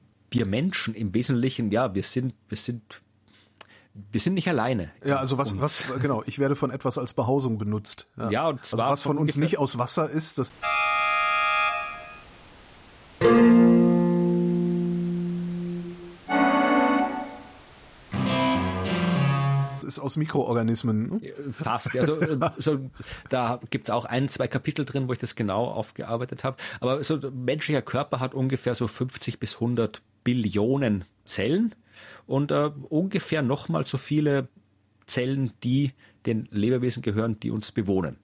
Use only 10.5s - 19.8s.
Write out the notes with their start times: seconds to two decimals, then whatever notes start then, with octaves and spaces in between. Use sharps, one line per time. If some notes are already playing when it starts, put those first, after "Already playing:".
10.62 D#5 F5 G#5 D6 E6
13.21 F3 A#3
16.29 F#3 A3 B3 C#4 D4 F#5
18.14 G2 C3
18.26 C4 E4
18.55 F#2
18.85 F3 G3
19.15 C#3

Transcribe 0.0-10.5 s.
wir Menschen im Wesentlichen, ja, wir sind, wir sind wir sind nicht alleine. Ja, also was, was, genau, ich werde von etwas als Behausung benutzt. Ja, ja und also zwar also was von, von uns nicht aus Wasser ist, das